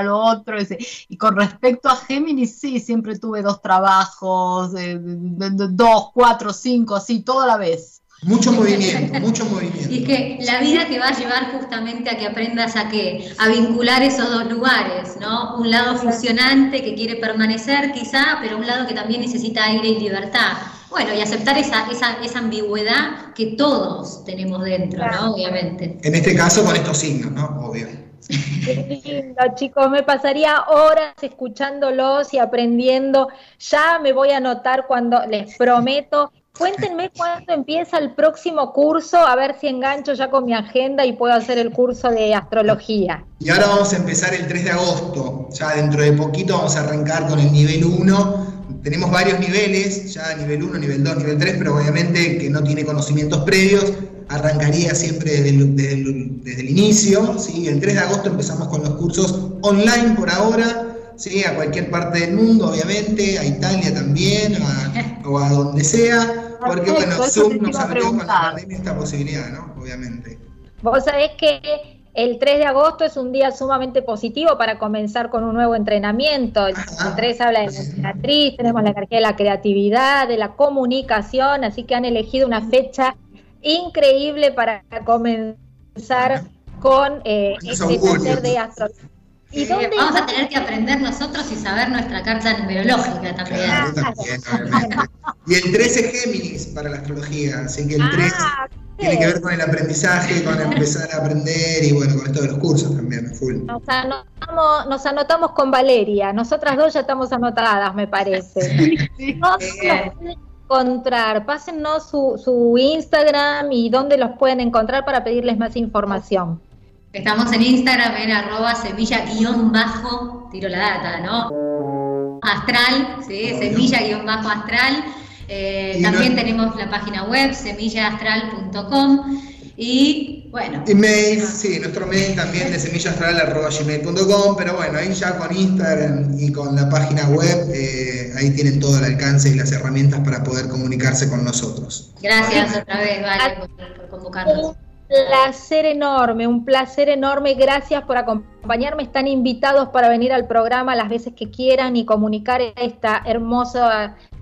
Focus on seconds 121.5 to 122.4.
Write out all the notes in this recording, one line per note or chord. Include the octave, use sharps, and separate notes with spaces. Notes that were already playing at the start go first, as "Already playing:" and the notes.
Already playing: D3
C#3